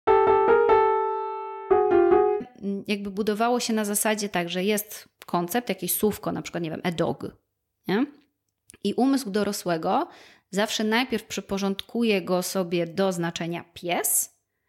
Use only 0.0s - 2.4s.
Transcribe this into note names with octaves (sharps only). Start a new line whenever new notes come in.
G4 A4
G4 A4
G#4 A#4
G4 A4
F#4 G#4
F4 G4
F#4 G#4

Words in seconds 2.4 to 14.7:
mm, jakby budowało się na zasadzie tak, że jest koncept, jakieś słówko, na przykład, nie wiem, a dog, nie? I umysł dorosłego zawsze najpierw przyporządkuje go sobie do znaczenia pies,